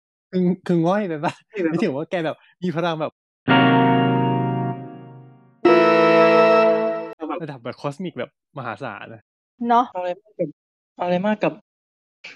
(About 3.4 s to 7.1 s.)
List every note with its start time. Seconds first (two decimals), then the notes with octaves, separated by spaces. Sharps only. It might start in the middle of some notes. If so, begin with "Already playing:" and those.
3.48 C3 D#3 F#3 A#3 A#4 C#5
5.65 E3 A3 F4 A#4 E5 E6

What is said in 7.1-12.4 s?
ระดับแบบคอสมิกแบบมหาศาลนะเนาะเอาอะไรมากกับเอาอะไรมากกับ